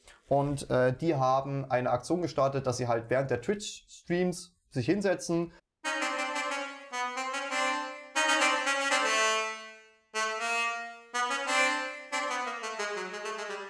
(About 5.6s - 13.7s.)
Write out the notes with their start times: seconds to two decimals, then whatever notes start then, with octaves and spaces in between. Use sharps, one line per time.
5.85 C#4 D#4
6.01 C4 D4
6.18 C4 D4
6.35 C4 D4
6.50 C#4
6.92 B3
7.16 C4
7.33 C#4
7.50 C4 D4
8.16 C#4 D#4
8.28 C#4 D#4
8.40 C4 D4
8.66 C#4
8.80 C#4
8.90 C4 D4
9.03 A3
10.15 A3
10.40 A#3
11.14 B3
11.30 C#4
11.47 C4 D4
12.12 C4 D4
12.30 B3
12.46 A#3
12.63 A3
12.79 G#3
12.96 F#3
13.12 G#3
13.24 A3
13.38 G#3
13.49 G3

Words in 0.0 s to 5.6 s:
und äh, die haben eine Aktion gestartet, dass sie halt während der Twitch-Streams sich hinsetzen,